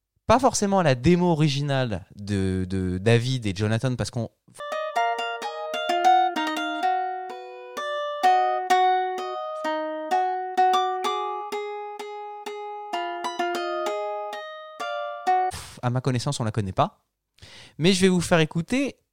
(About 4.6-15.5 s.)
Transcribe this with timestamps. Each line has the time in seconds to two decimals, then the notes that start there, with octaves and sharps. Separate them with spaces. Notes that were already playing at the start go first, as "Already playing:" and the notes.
Already playing: D5
4.72 D#5
4.96 A#4 F5
5.18 F5
5.42 D#5 G#5
5.74 F5
5.89 F4
6.04 F#5
6.36 D#4 F5
6.47 D#5
6.56 F5
6.83 F#4
7.30 B4
7.77 D5
8.23 F#4 D#5
8.70 F#4 F#5
9.18 D#5
9.64 D#4
10.11 F#4 G#5
10.57 F#4
10.73 D6
11.04 G#4 D6
11.52 G#4
11.99 G#4
12.46 G#4
12.93 F4 B5
13.24 B5
13.39 F4
13.55 D#5
13.86 G#4
14.33 D#5
14.80 D5 F5
15.27 F#4